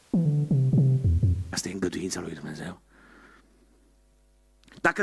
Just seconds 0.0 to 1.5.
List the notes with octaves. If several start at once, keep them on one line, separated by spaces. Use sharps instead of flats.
E3
D3
C3
A#2
C3
E2
F2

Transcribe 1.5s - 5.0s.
asta e îngăduința lui Dumnezeu? Dacă